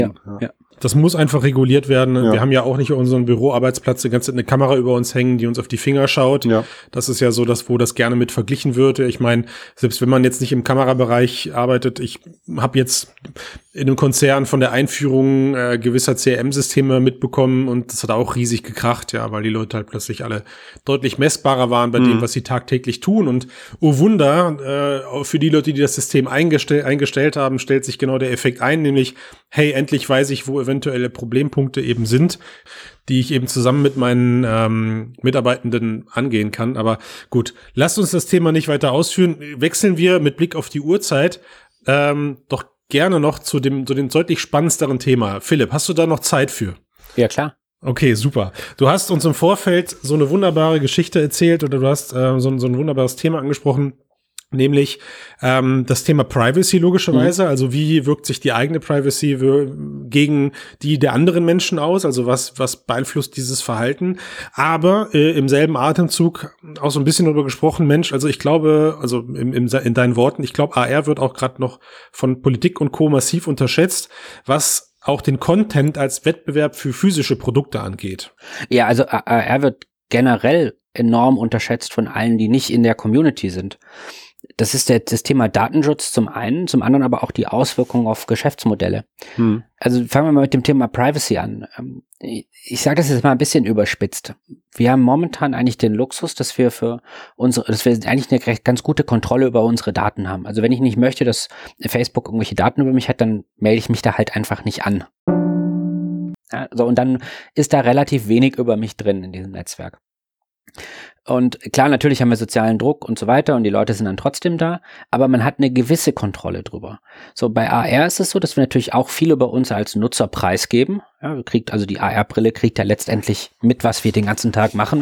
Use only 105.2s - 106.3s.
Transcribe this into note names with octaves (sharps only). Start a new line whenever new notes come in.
F3 F#3 D4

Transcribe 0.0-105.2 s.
Ja, ja. ja. Das muss einfach reguliert werden. Ja. Wir haben ja auch nicht unseren Büroarbeitsplatz die ganze Zeit eine Kamera über uns hängen, die uns auf die Finger schaut. Ja. Das ist ja so, dass wo das gerne mit verglichen wird. Ich meine, selbst wenn man jetzt nicht im Kamerabereich arbeitet, ich habe jetzt in einem Konzern von der Einführung äh, gewisser CRM-Systeme mitbekommen und das hat auch riesig gekracht, ja, weil die Leute halt plötzlich alle deutlich messbarer waren bei mhm. dem, was sie tagtäglich tun. Und oh Wunder, äh, für die Leute, die das System eingestell eingestellt haben, stellt sich genau der Effekt ein, nämlich, hey, endlich weiß ich, wo eventuelle Problempunkte eben sind, die ich eben zusammen mit meinen ähm, Mitarbeitenden angehen kann. Aber gut, lasst uns das Thema nicht weiter ausführen. Wechseln wir mit Blick auf die Uhrzeit ähm, doch gerne noch zu dem, zu dem deutlich spannenderen Thema. Philipp, hast du da noch Zeit für? Ja, klar. Okay, super. Du hast uns im Vorfeld so eine wunderbare Geschichte erzählt oder du hast äh, so, so ein wunderbares Thema angesprochen, nämlich ähm, das Thema Privacy logischerweise. Mhm. Also wie wirkt sich die eigene Privacy gegen die der anderen Menschen aus? Also was was beeinflusst dieses Verhalten? Aber äh, im selben Atemzug auch so ein bisschen darüber gesprochen, Mensch. Also ich glaube, also im, im, in deinen Worten, ich glaube, AR wird auch gerade noch von Politik und Co massiv unterschätzt, was auch den Content als Wettbewerb für physische Produkte angeht. Ja, also AR wird generell enorm unterschätzt von allen, die nicht in der Community sind das ist der, das Thema Datenschutz zum einen, zum anderen aber auch die Auswirkungen auf Geschäftsmodelle. Hm. Also fangen wir mal mit dem Thema Privacy an. Ähm, ich sage das jetzt mal ein bisschen überspitzt. Wir haben momentan eigentlich den Luxus, dass wir für unsere, dass wir eigentlich eine ganz gute Kontrolle über unsere Daten haben. Also wenn ich nicht möchte, dass Facebook irgendwelche Daten über mich hat, dann melde ich mich da halt einfach nicht an.